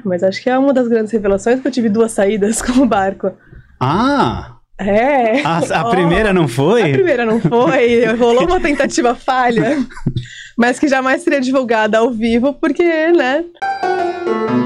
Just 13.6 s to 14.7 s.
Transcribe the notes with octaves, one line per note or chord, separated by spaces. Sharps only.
G5
F#4
F4
A3
B2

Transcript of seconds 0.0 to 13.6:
Mas acho que é uma das grandes revelações que eu tive duas saídas com o barco. Ah! É. A, a oh, primeira não foi? A primeira não foi. Rolou uma tentativa falha, mas que jamais seria divulgada ao vivo, porque, né?